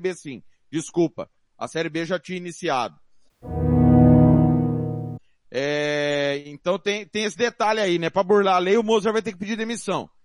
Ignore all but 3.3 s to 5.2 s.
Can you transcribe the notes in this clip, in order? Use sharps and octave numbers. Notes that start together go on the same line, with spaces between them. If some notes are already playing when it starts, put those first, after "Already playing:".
A#1 E2 D#3 B3